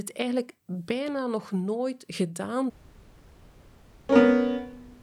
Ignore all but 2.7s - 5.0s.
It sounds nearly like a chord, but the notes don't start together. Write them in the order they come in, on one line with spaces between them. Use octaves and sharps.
C#4 A#4 B3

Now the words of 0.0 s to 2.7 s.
dit eigenlijk bijna nog nooit gedaan.